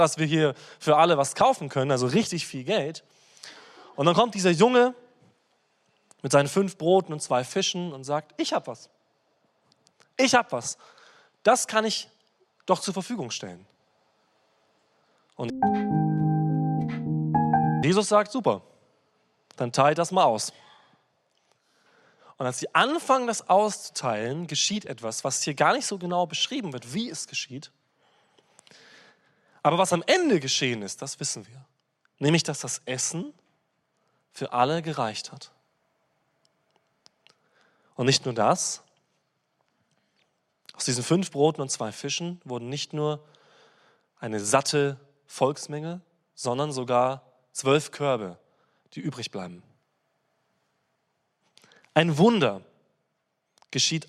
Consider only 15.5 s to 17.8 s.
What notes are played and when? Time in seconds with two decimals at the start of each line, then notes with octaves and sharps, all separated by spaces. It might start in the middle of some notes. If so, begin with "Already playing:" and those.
Already playing: C4
15.62 G#3 G5
15.91 D#3
16.20 D#3
16.49 C4
16.77 A#3
17.06 D#3
17.34 A#3 G#5
17.53 G5
17.63 D#3